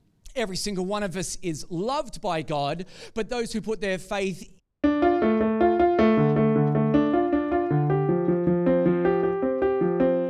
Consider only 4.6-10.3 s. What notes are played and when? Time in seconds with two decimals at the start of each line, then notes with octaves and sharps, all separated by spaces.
4.84 D4
5.02 F4
5.22 A3
5.41 A3
5.61 F4
5.79 F4
5.99 A3
6.17 D3
6.36 A3
6.56 D3
6.75 A3
6.94 D4
7.13 F4
7.33 D4
7.52 F4
7.70 D3
7.90 G4
8.09 F3
8.28 F3
8.47 F3
8.66 C4
8.86 F3
9.05 G4
9.23 G4
9.42 C4
9.62 G4
9.81 F3
10.00 C4